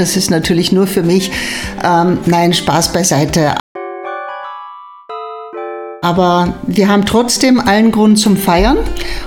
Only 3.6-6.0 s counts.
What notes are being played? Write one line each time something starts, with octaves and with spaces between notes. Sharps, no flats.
F4 G4 C#5 F#5
C#5 D5 G5 C#6 D6 F#6
G#5 B5 G#6
B5 C#6 D6 E6
A4 F5 B5 D#6 E6
F4 A4 D5 G5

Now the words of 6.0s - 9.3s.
Aber wir haben trotzdem allen Grund zum Feiern.